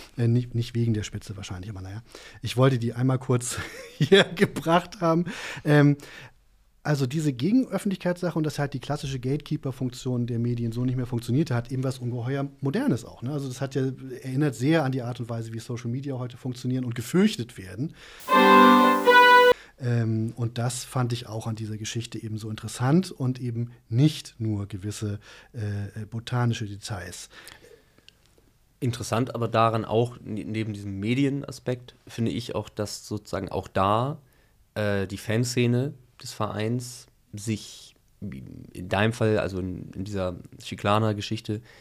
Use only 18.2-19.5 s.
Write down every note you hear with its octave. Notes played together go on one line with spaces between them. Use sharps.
G3 B3 D4 C5
B4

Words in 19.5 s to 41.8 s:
Ähm, und das fand ich auch an dieser Geschichte eben so interessant und eben nicht nur gewisse äh, botanische Details. Interessant aber daran auch, ne- neben diesem Medienaspekt, finde ich auch, dass sozusagen auch da äh, die Fanszene des Vereins sich in deinem Fall, also in, in dieser Chiclana-Geschichte,